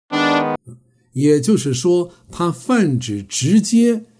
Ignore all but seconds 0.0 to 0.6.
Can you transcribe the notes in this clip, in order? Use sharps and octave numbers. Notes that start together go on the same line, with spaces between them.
D#3 G#3 B3 D4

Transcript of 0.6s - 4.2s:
也就是说，它泛指直接。